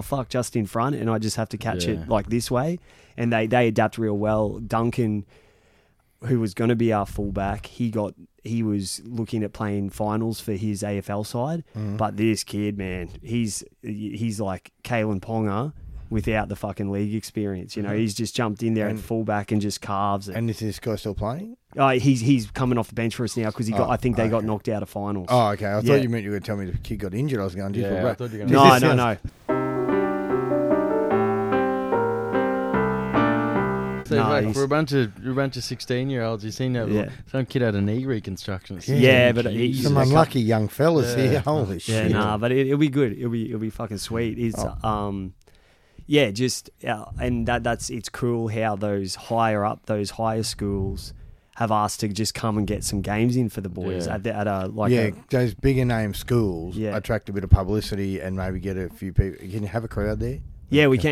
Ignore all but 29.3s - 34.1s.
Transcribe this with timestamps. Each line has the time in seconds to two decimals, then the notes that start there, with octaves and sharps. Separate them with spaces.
29.49 C3 D#4
29.76 F#4
29.89 G3 D4
30.03 G4
30.30 C3 F#4
30.50 D4
30.70 G3 D4 D#4
30.90 A4
31.10 A2 G4
31.52 G3 C4
31.92 A2 A#4
32.33 G3 C4
32.74 C2 A4
33.14 A#2 A3 D4
33.55 C2 G4